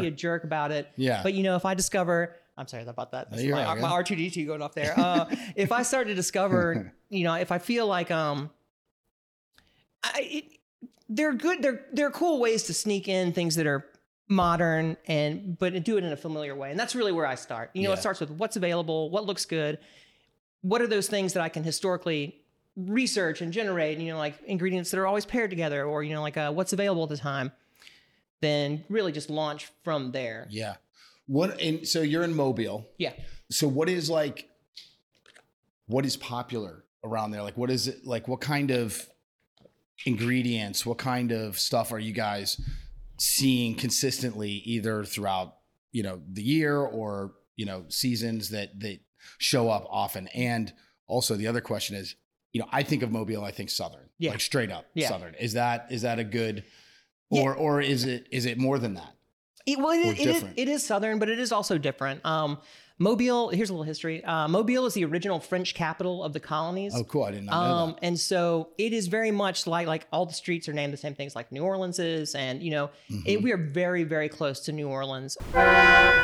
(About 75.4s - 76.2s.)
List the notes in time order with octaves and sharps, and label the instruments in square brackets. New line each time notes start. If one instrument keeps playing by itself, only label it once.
[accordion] F#3 F4 G5 [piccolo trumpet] B4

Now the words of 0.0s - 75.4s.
to be a jerk about it. Yeah. But you know, if I discover, I'm sorry about that. That's you're my, my R2D2 going off there. Uh, if I start to discover, you know, if I feel like um, I, it, they're good. They're they're cool ways to sneak in things that are modern and but do it in a familiar way. And that's really where I start. You know, Yeah. it starts with what's available, what looks good, what are those things that I can historically research and generate, you know, like ingredients that are always paired together or, you know, like uh, what's available at the time, then really just launch from there. Yeah. What and so you're in Mobile. Yeah. So what is like what is popular around there? Like what is it like what kind of ingredients, what kind of stuff are you guys seeing consistently either throughout, you know, the year or, you know, seasons that that show up often? And also the other question is, you know, I think of Mobile, I think Southern. Yeah. Like straight up Yeah. Southern. Is that is that a good Yeah. or or is it is it more than that? It, well, it, it, is, it is southern, but it is also different. Um, Mobile, here's a little history. Uh, Mobile is the original French capital of the colonies. Oh, cool. I did not know Um, that. and so it is very much like like all the streets are named the same things like New Orleans is, and you know Mm-hmm. it, we are very very close to New Orleans.